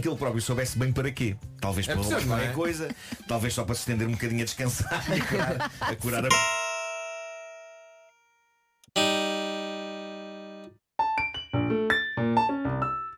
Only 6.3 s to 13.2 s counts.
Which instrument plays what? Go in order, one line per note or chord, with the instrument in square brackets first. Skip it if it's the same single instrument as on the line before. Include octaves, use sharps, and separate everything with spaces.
[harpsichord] A#4 [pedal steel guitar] E5 C6
[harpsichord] G3 D#4
[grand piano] A5
D7
F#7
A#1
A3
A6
A#2
A5
C#4
C2
E6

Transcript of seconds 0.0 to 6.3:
que ele próprio soubesse bem para quê. Talvez É para roubar não qualquer é? coisa, talvez só para se estender um bocadinho a descansar e a curar, a curar a